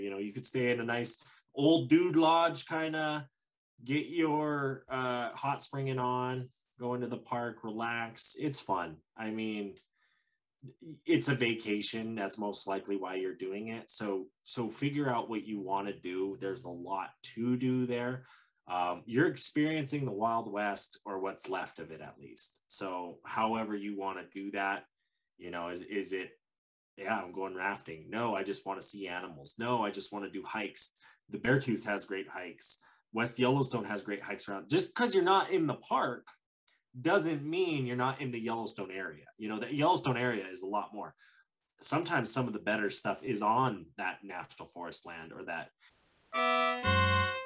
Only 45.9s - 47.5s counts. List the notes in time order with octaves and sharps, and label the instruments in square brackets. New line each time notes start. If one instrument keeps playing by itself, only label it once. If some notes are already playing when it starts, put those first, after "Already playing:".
[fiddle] B3 [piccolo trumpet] E5 [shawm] D6
[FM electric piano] F#2 G#3 [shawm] F#4 [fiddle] C5 [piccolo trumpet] C6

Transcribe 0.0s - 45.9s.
You know, you could stay in a nice old dude lodge, kind of get your uh, hot springing on, go into the park, relax. It's fun. I mean, it's a vacation. That's most likely why you're doing it. So, so figure out what you want to do. There's a lot to do there um, you're experiencing the Wild West or what's left of it at least. So, however you want to do that, you know, is is it? Yeah, I'm going rafting. No, I just want to see animals. No, I just want to do hikes. The Beartooth has great hikes. West Yellowstone has great hikes around. Just because you're not in the park doesn't mean you're not in the Yellowstone area. You know, the Yellowstone area is a lot more. Sometimes some of the better stuff is on that national forest land or that